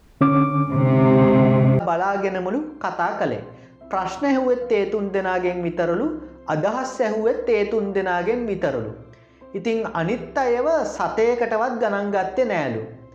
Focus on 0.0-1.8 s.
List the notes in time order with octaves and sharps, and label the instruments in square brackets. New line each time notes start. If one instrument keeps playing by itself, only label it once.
[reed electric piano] D3 C#4 D6
[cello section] G#2 C3